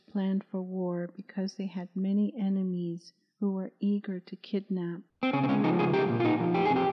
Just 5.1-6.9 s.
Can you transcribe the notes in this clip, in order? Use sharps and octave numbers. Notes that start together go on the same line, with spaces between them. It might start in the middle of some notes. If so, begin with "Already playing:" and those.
C4
C#3 C#4
C4
G#3 C#4
F3 D#4
C#3 G#4
F3 G4
A#2
F4
A#2 D#4
F3
F2 G4
C3 G#4
G4